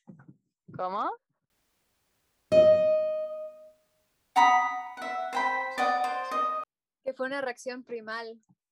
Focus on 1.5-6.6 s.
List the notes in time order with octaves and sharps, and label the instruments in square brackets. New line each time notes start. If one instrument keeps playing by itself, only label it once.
[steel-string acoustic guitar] D#5
[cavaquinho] F#5 A#5 B5 D#6
E5 F#5
C5 G5 B5
D5 D#5 F#5
C5
D#5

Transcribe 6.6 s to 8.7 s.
Que fue una reacción primal.